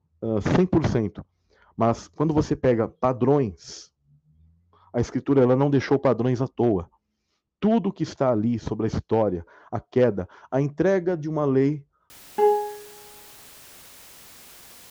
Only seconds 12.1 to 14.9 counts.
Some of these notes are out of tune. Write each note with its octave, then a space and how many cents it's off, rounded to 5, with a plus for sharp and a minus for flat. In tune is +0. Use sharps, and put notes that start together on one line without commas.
G#4 +5